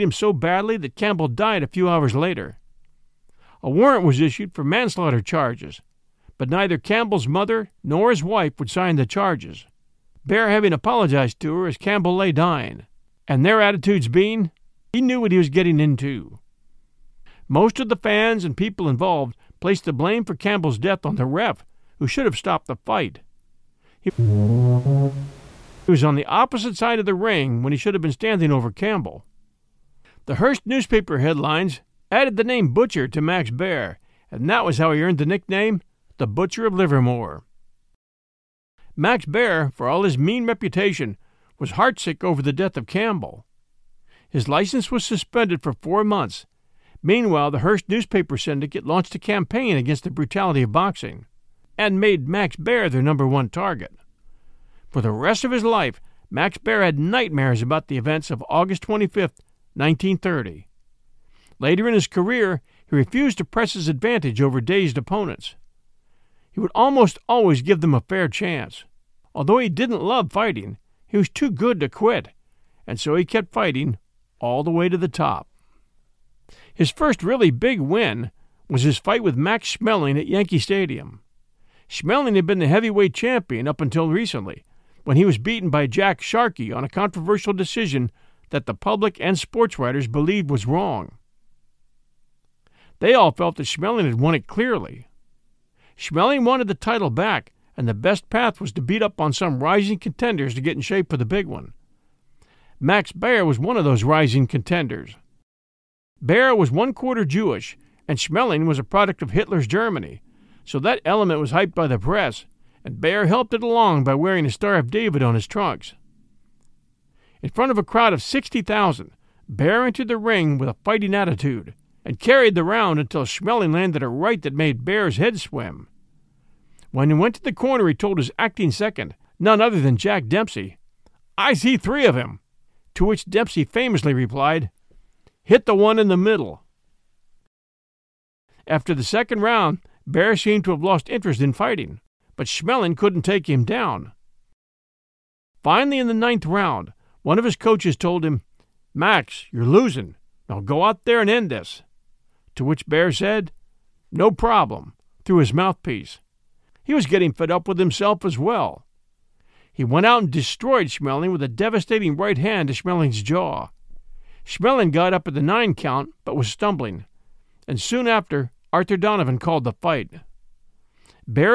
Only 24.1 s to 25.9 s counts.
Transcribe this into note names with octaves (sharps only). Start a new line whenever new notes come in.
A#2
G#2
A#2
B2
C#3